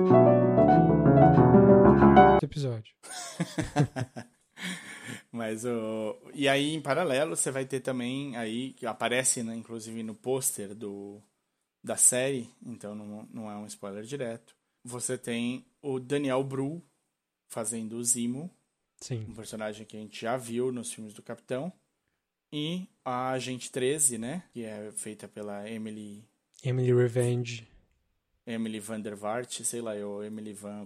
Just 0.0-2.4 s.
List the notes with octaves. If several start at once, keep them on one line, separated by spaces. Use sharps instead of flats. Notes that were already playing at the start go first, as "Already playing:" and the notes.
Already playing: F#3 C#5
B2 E5
F#3 D5
F#3
D2 E5
F#5
E3
D2
C#3
E5
E2 F#5
B2
G3
G3
C#2
C#2
G3 F#5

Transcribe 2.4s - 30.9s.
do episódio. Mas o. E aí, em paralelo, você vai ter também aí, que aparece, né, inclusive no pôster do da série, então não, não é um spoiler direto. Você tem o Daniel Bru fazendo o Zimo, Sim. um personagem que a gente já viu nos filmes do Capitão. E a Agente 13, né? Que é feita pela Emily Emily Revenge. Emily Van der Vaart, sei lá, eu, Emily Van